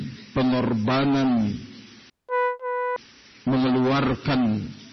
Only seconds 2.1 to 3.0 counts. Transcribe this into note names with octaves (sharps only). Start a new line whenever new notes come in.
B4
B4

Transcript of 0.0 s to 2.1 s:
pengorbanan